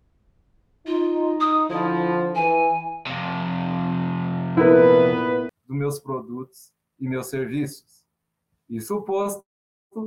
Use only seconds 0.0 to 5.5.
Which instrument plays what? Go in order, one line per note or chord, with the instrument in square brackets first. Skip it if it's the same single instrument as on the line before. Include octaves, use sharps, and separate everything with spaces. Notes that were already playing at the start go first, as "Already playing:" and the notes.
[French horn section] D#4 [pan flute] F4
[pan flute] D#6
[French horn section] D3 F3 [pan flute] E4
[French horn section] E3 [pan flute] G#5
[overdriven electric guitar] F2 C3
[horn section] A#2 B3 B4 [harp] E4 A#4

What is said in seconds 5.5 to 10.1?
dos meus produtos e meus serviços. Isso posto,